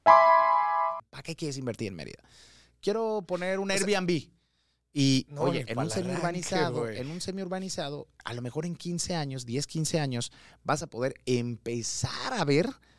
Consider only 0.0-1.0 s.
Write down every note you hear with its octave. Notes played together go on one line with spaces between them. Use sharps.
E5 G#5 B5 C6 D6